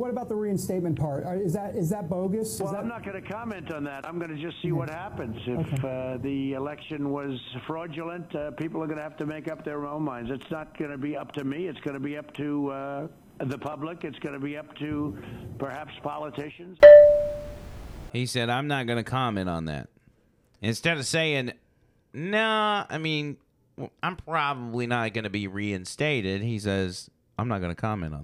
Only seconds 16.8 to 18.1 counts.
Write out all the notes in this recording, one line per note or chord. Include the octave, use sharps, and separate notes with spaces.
D5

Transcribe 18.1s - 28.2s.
He said, I'm not going to comment on that. Instead of saying, nah, I mean, I'm probably not going to be reinstated, he says, I'm not going to comment on